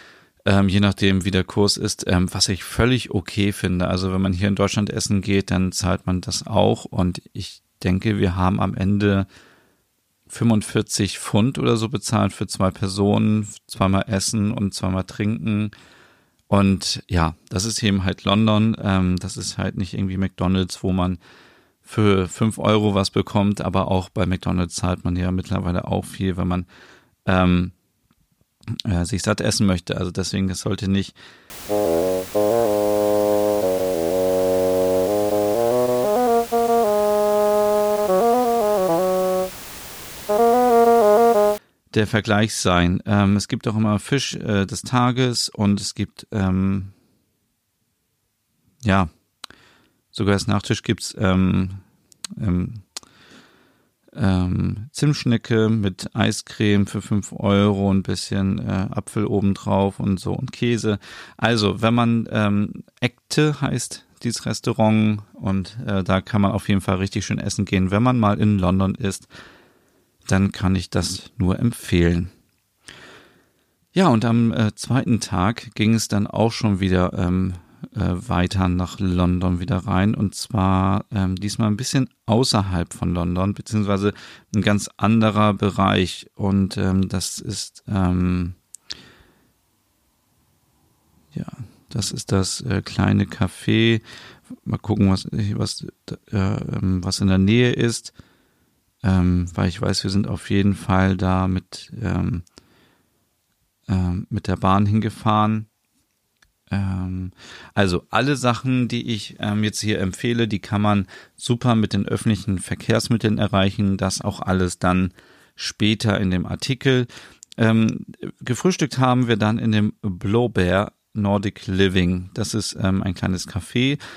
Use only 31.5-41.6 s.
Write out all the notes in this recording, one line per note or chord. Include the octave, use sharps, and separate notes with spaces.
G#2
E2
F#2
G#2
A#2
G#2
F#2
F#2
E2
F#2
G#2
G#2
A#2
B2
B2
G#3
B3
A#3
A#3
A#3
G#3
G#3
F#3
A#3
B3
A#3
G#3
F#3
E3
F#3
G#3
A#3
B3
A#3
A#3
G#3
A#3
G#3